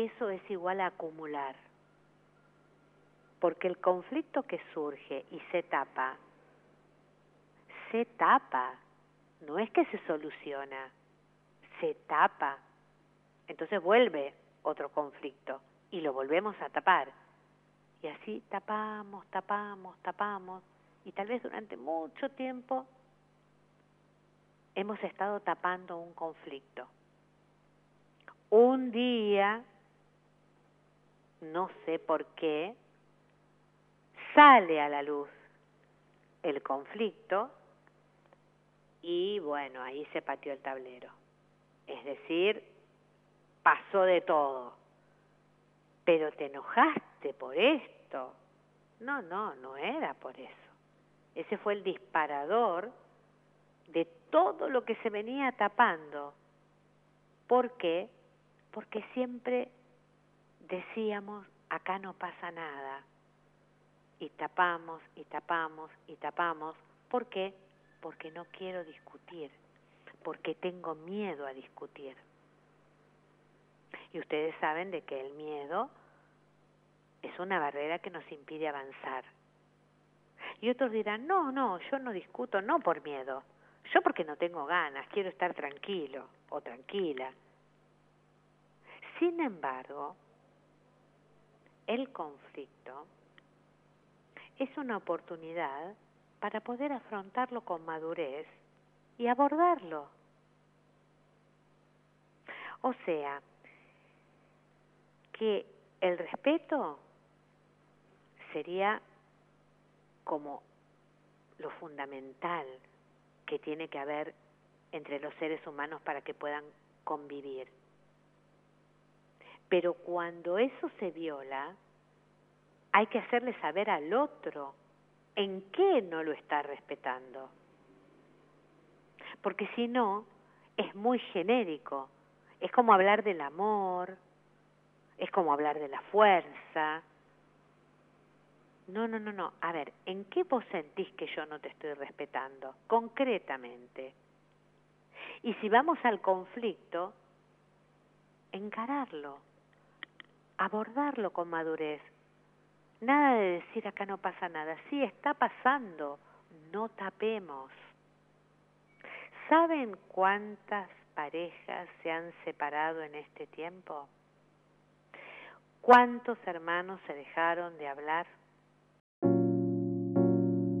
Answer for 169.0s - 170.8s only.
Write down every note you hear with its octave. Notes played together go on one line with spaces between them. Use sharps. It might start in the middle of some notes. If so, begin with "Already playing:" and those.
A#2 F#3 C#4 F4
A#2 F#3 C#4 F4